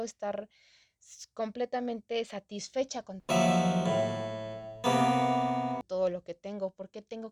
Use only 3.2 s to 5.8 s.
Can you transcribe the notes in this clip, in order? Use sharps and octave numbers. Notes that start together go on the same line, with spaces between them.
D#2 F3 F#3 E5
A2
C3 A#3 B3